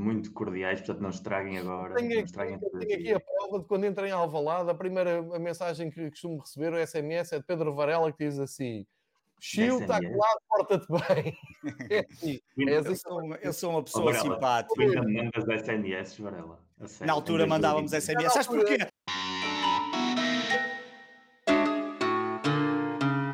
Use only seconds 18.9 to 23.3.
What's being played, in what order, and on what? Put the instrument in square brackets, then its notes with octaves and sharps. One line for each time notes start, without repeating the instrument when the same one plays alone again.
[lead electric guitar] F#2
[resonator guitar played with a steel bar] A3 D4 A4 [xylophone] D7
[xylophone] A#5 B5
[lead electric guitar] G3 F#4 [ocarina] B3 [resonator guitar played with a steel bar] E4
[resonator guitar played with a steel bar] E3 D#4 E5 [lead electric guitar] A3 A#3
[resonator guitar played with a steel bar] A4 G5 [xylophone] B4 A#6
[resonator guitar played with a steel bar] G#3 D4 F#4 C#5 E5
G#4
A2 F#4
A#2 D3 A#3
C#3